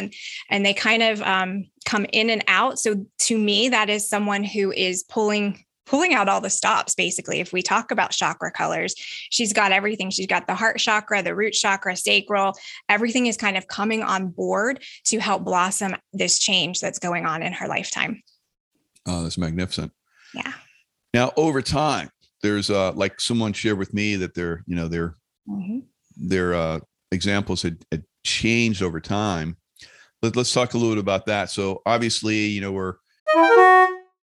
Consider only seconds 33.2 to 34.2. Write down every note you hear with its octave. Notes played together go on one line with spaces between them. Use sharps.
D#5
E4
G5
A#4
F#4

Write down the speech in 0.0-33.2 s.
and and they kind of um, come in and out. So to me, that is someone who is pulling pulling out all the stops basically. If we talk about chakra colors she's got everything. She's got the heart chakra the root chakra sacral. Everything is kind of coming on board to help blossom this change that's going on in her lifetime. Oh that's magnificent. Yeah. Now over time there's uh like someone shared with me that their you know their mm-hmm. their uh examples had, had changed over time Let, let's talk a little bit about that so obviously you know we're